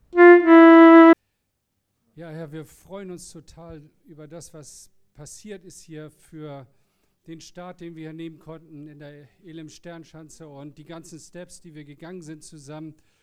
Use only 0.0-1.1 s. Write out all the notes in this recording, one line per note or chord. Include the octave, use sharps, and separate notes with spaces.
F4
E4